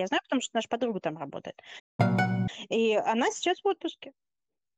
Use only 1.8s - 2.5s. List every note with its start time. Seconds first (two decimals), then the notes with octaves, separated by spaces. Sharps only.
2.00 C2 A#2 F#3 F5
2.18 F#5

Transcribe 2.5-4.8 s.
И она сейчас в отпуске.